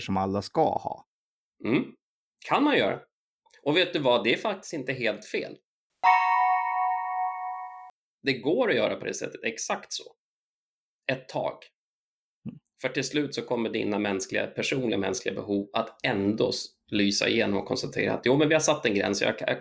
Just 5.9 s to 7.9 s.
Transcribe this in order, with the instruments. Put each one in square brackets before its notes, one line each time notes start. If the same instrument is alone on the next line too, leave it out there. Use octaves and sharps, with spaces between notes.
[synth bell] F#5 A#5 B5 C#6 A#6 C#7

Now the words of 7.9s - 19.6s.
Det går att göra på det sättet, exakt så. Ett tag. För till slut så kommer dina mänskliga, personliga mänskliga behov att ändå lysa igenom och konstatera att jo, men vi har satt en gräns, jag, kan- jag